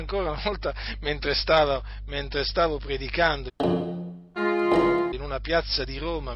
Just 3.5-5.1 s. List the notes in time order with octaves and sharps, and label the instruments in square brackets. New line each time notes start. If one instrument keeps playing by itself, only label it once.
[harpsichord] F2 C#3
[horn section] G#3 F4
[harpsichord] C#2 E3 A#5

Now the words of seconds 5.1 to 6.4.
in una piazza di Roma,